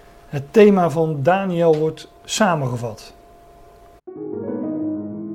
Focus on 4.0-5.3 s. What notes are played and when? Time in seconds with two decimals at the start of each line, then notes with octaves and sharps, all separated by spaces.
4.07 F#4
4.16 D#3 G#4
4.32 G#2 A#3 A#4
4.43 C#5
4.48 D#3 B3 B4
4.63 D#3 D#4 D#5
4.80 G#2
4.96 G#2
5.11 E3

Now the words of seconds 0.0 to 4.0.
het thema van Daniel wordt samengevat.